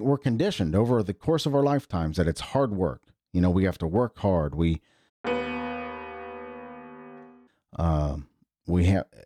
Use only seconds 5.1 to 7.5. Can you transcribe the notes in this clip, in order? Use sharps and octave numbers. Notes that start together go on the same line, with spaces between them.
D#2 B3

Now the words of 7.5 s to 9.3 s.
uh, we have